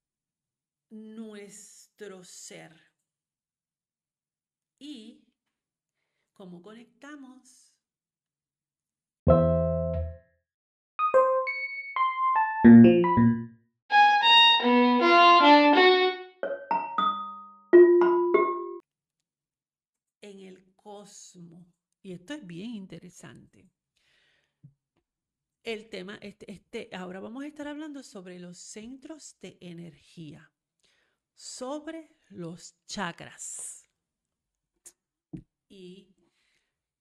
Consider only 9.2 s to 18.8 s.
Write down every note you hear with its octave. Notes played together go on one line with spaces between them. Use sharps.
E2 C5 E5
D#6
C5
C#7
C6
A5
A#2
F3
B5
A#2
G#5
A#5
B3
F4
D4
F#4
C#5
A#5
D#6
F4
B5
G4